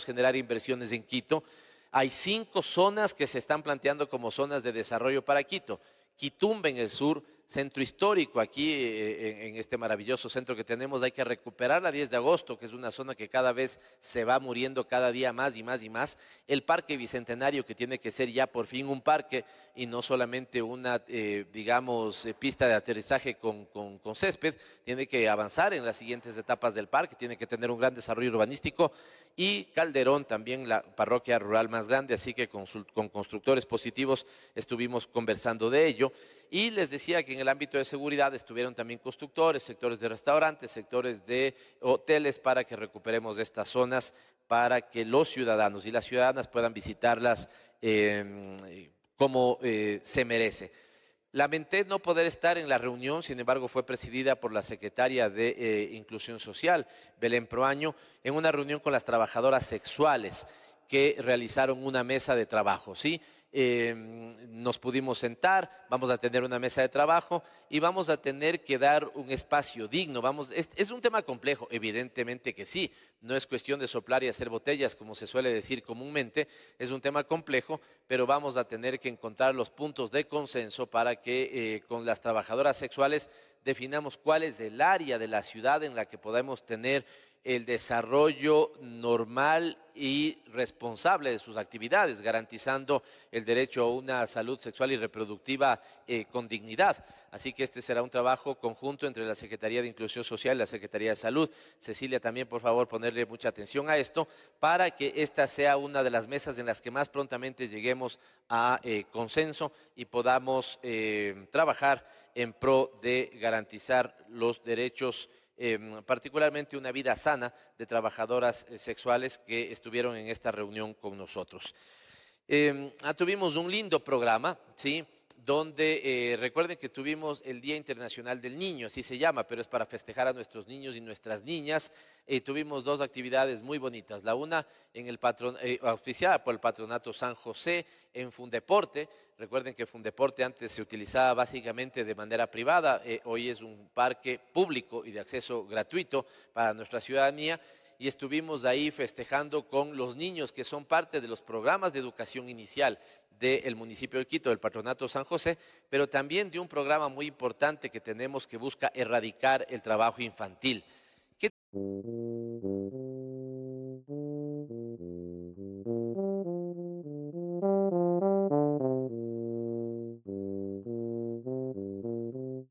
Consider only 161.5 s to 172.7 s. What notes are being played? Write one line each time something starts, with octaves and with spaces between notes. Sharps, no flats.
G2
A#2
G2
C3
D3
A#2
F2
G2
A#2
G3
F3
F3
D3
F3
G3
F3
G3
D3
C3
A#2
G2
A#2
C3
G2
A#2
C3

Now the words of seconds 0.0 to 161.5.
generar inversiones en Quito. Hay cinco zonas que se están planteando como zonas de desarrollo para Quito. Quitumbe en el sur, centro histórico aquí eh, en este maravilloso centro que tenemos. Hay que recuperar la 10 de agosto, que es una zona que cada vez se va muriendo cada día más y más y más. El parque bicentenario, que tiene que ser ya por fin un parque y no solamente una, eh, digamos, eh, pista de aterrizaje con, césped. Tiene que avanzar en las siguientes etapas del parque, tiene que tener un gran desarrollo urbanístico. Y Calderón, también la parroquia rural más grande, así que con constructores positivos estuvimos conversando de ello. Y les decía que en el ámbito de seguridad estuvieron también constructores, sectores de restaurantes, sectores de hoteles para que recuperemos estas zonas, para que los ciudadanos y las ciudadanas puedan visitarlas em, como eh, se merece. Lamenté no poder estar en la reunión, sin embargo fue presidida por la secretaria de eh, Inclusión Social, Belén Proaño, en una reunión con las trabajadoras sexuales que realizaron una mesa de trabajo, ¿sí? Em, nos pudimos sentar, vamos a tener una mesa de trabajo y vamos a tener que dar un espacio digno. Vamos, es, un tema complejo, evidentemente que sí, no es cuestión de soplar y hacer botellas, como se suele decir comúnmente, es un tema complejo, pero vamos a tener que encontrar los puntos de consenso para que eh, con las trabajadoras sexuales definamos cuál es el área de la ciudad en la que podemos tener el desarrollo normal y responsable de sus actividades, garantizando el derecho a una salud sexual y reproductiva eh, con dignidad. Así que este será un trabajo conjunto entre la Secretaría de Inclusión Social y la Secretaría de Salud. Cecilia, también por favor ponerle mucha atención a esto para que esta sea una de las mesas en las que más prontamente lleguemos a eh, consenso y podamos eh, trabajar en pro de garantizar los derechos Em, particularmente una vida sana de trabajadoras eh, sexuales que estuvieron en esta reunión con nosotros. Em, ah, tuvimos un lindo programa, ¿sí? Donde eh, recuerden que tuvimos el Día Internacional del Niño, así se llama, pero es para festejar a nuestros niños y nuestras niñas. Eh, tuvimos dos actividades muy bonitas. La una en el patron, eh, auspiciada por el Patronato San José en Fundeporte. Recuerden que Fundeporte antes se utilizaba básicamente de manera privada, hoy es un parque público y de acceso gratuito para nuestra ciudadanía y estuvimos ahí festejando con los niños que son parte de los programas de educación inicial del municipio de Quito, del Patronato San José, pero también de un programa muy importante que tenemos que busca erradicar el trabajo infantil. ¿Qué